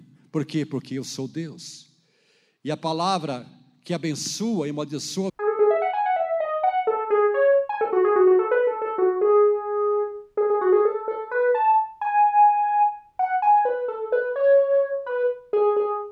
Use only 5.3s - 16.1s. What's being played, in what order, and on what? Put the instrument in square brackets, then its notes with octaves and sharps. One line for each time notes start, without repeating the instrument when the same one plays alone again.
[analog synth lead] G#4
A4
G#4
E5
F#5
G#5
F#5
E5
D#5
F#5
A4
G#4
C#5
G#5
A4
F#4
G#4
F#4
F#4
A4
B4
A4
A4
F#4
G#4
G#4
G#4
F#4
G#4
A4
A4
B4
A5
G#5
F#5
G#5
B4
A4
B4
C#5
B4
G#4
G#4